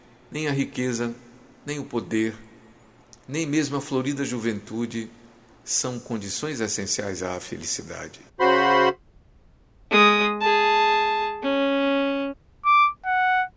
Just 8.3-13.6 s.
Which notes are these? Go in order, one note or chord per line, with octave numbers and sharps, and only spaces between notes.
C#3 F#4 C5 B5 C6
G#3 D#6
G#4 A5
C#4
D6
F#5